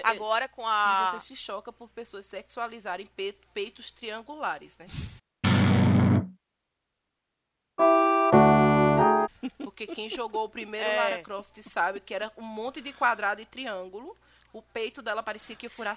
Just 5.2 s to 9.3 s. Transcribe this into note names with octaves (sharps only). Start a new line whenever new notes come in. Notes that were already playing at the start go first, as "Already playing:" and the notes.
B1 G2
E4 G4
D2 D4 F#4
G#4 G5 A#5